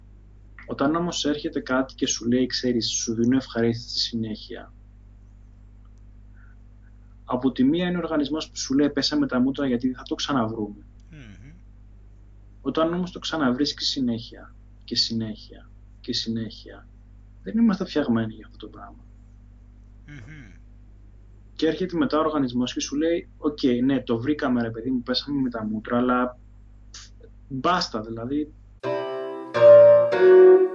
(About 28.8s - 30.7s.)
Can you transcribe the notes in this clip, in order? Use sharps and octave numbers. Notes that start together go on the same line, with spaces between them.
C3 E4
A#2 F3 A#4
E3 F#3 A#3 F#4